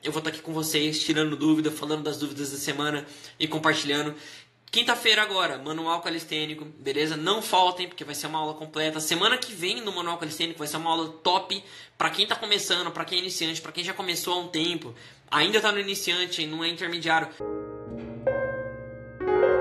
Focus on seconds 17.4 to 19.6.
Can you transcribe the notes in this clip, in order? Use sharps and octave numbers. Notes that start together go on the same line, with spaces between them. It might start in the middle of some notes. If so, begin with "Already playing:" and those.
Already playing: C2 A#2 D#4 G#4 A#4 C5
C2 A#2
C5
F#4
G#4
A#4
C5